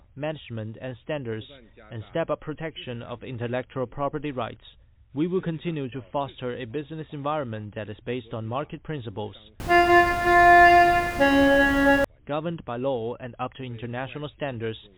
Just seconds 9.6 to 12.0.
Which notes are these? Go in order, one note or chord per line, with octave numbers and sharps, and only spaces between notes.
F4
F4
F4
C#4
C#4
C#4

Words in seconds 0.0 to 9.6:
management and standards, and step up protection of intellectual property rights. We will continue to foster a business environment that is based on market principles,